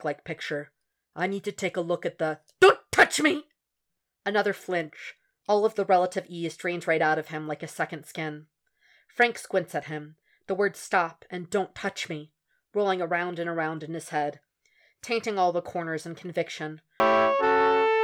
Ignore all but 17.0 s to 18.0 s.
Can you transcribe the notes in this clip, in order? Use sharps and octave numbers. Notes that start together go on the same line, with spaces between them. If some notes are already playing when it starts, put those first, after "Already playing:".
Already playing: A3 E4 G4 C#5
C#4 F#4 A4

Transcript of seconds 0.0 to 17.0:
like picture. I need to take a look at the. Don't touch me! Another flinch. All of the relative ease drains right out of him like a second skin. Frank squints at him, the words stop and don't touch me, rolling around and around in his head, tainting all the corners and conviction,